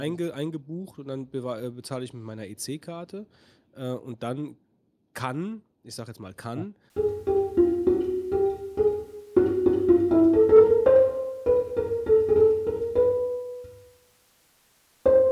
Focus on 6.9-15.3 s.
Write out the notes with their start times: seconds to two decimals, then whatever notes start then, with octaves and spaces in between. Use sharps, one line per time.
6.96 G#4
7.27 G4
7.57 F4
7.87 F#4
8.32 G4
8.77 G#4
9.36 F#4
9.66 F#4
9.88 F4
10.11 E4
10.33 A4
10.49 A4
10.56 A#4
10.86 C5
11.46 B4
11.77 A#4
12.06 A4
12.29 G#4
12.36 A4
12.67 A#4
12.95 B4
15.06 C5